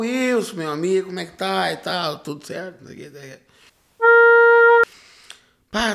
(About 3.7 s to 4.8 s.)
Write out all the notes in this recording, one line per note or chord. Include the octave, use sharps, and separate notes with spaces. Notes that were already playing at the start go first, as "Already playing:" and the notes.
A#4